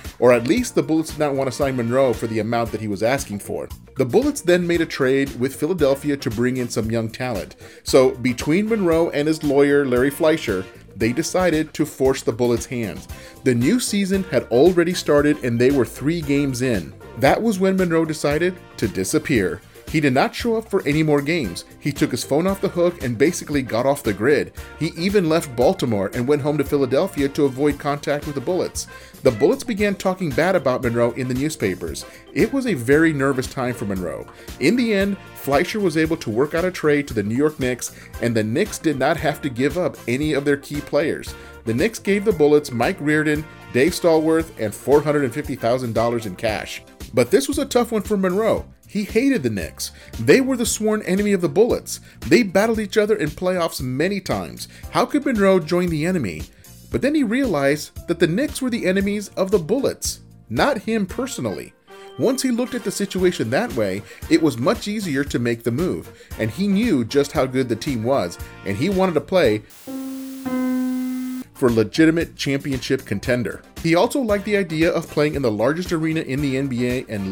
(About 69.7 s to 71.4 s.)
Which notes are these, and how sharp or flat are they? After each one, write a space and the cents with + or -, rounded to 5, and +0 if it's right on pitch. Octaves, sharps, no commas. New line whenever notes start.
C4 +25
C4 -45